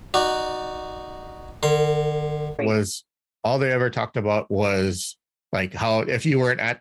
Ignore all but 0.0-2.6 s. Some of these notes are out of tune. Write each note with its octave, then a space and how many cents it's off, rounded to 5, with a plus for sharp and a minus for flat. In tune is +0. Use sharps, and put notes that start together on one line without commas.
D#4 +0 F#4 +0 D5 +20
D3 +30 A#4 -25 C6 +0